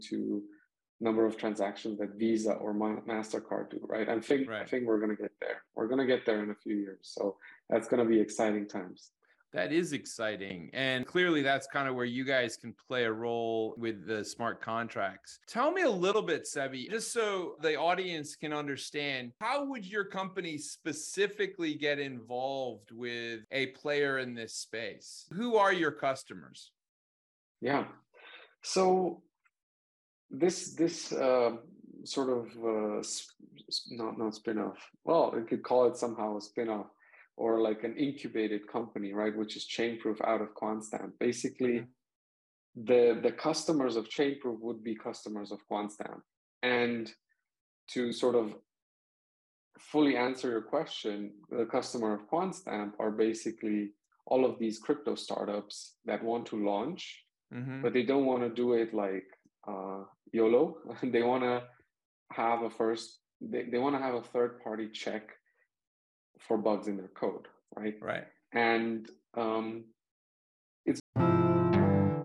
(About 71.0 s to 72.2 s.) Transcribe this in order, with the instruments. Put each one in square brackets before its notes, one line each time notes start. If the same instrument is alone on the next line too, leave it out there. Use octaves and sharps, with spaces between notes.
[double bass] G#2 E4 [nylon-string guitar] C3 F3
[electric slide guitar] G2 [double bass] D3 E3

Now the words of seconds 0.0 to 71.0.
to number of transactions that Visa or Mastercard do, right? I think right. I think we're going to get there. We're going to get there in a few years. So that's going to be exciting times. That is exciting. And clearly, that's kind of where you guys can play a role with the smart contracts. Tell me a little bit, Sebi, just so the audience can understand how would your company specifically get involved with a player in this space? Who are your customers? Yeah. So this this uh, sort of uh, not not spin-off well you could call it somehow a spin-off or like an incubated company right which is chainproof out of quantstamp basically mm-hmm. the the customers of chainproof would be customers of quantstamp and to sort of fully answer your question the customer of quantstamp are basically all of these crypto startups that want to launch mm-hmm. but they don't want to do it like uh, YOLO. they want to have a first, they, they want to have a third party check for bugs in their code, right? Right. And um, it's